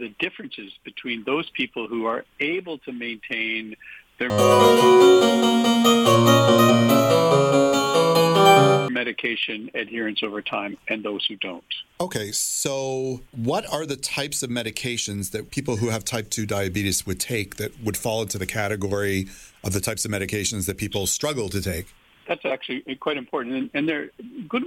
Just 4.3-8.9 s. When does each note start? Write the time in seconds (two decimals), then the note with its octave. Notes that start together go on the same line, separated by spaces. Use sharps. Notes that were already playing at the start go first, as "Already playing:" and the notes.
Already playing: G#2
4.38 B2 C#5
4.51 B4
4.60 A#3 A#4
4.77 B2 B4
5.00 C#4
5.21 A#3
5.43 A#3
5.64 A#3
5.85 A#3 D#5
6.05 A#2 C#5
6.26 C#4 D#5
6.48 A#2
6.58 D#5
6.69 A#2
6.89 C#3 E5
7.10 E3
7.31 C#3
7.52 C#3
7.73 C#4
7.94 E3
8.15 E3 G#5
8.35 G3
8.45 G5
8.56 C#3